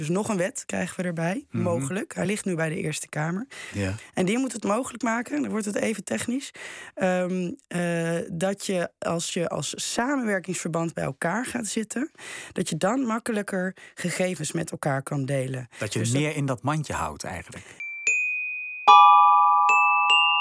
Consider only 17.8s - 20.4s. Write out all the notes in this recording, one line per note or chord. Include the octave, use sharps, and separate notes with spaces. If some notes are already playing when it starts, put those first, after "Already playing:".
Already playing: D7
D#7
G#5 B5 D6
E7
F7